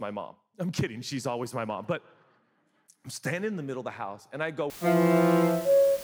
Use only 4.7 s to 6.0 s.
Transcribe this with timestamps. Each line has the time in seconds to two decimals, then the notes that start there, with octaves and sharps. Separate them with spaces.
4.83 E3 F3 E5
5.65 C#5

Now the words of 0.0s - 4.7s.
my mom. I'm kidding. She's always my mom. But I'm standing in the middle of the house and I go,